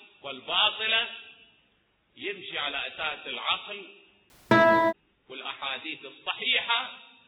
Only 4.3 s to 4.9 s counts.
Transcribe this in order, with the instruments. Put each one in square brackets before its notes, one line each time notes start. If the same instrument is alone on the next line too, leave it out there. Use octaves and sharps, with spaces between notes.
[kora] E4